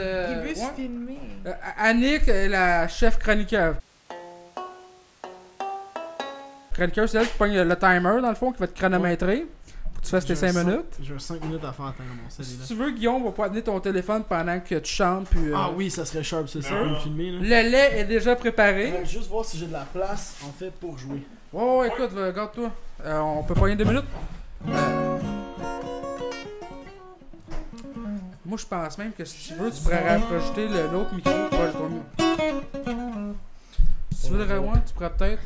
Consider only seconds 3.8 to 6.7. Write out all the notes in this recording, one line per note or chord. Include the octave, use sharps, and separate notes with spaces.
F3
F#4
F#3
G4
E4
C#4